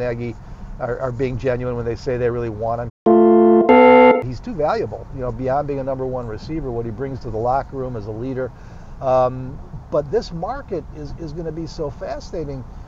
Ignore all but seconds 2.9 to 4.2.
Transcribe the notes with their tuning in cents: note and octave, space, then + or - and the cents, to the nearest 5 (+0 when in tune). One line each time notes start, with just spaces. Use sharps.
A3 +10 F4 +0
B3 +35 A4 +0 F5 +0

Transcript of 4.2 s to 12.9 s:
He's too valuable, you know, beyond being a number one receiver, what he brings to the locker room as a leader. Um, but this market is, is going to be so fascinating